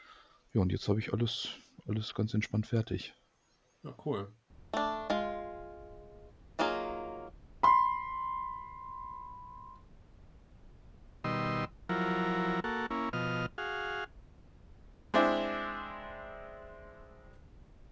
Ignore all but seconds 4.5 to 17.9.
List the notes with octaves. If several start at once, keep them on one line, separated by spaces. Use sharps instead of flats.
A3 D4
G#3 F4
F#3 A#3 D#4 F4 G#4
B5 C6
B2 D#3 G3 D#5 C6 E6
F3 F#3 E4 A#4
A#3 F#4 A4
A#3 C#4 E4
B2 F3 D#5 F6
F#4 G#4 F5
G#3 C4 D4 E4